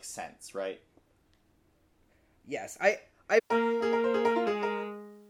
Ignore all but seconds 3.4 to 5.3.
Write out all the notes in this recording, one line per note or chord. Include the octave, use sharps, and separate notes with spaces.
A#3 A#4
A#3 G#4
A#4
C5
G#4
A#4
F4
G#3 G#4
A#4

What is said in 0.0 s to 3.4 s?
sense, right? yes, I I